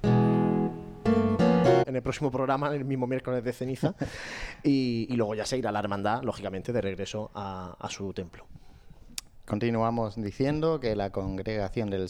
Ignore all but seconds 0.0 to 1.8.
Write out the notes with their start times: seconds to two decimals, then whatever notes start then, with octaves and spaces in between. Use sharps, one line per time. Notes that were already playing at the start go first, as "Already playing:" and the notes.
0.04 B2 E3 G#3
1.05 G2 A3 A#3
1.39 F3 A#3 B3 C#4
1.64 C3 C#4 F4 F#4 A#4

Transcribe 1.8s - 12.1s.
en el próximo programa, el mismo miércoles de ceniza. y, luego ya se irá la Hermandad, lógicamente, de regreso a su templo. Continuamos diciendo que la Congregación del